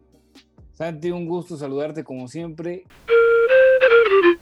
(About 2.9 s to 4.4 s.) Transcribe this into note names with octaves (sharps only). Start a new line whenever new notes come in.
A#4
C5
C5
A#4
A4
G4
F4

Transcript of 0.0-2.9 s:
Santi, un gusto saludarte como siempre.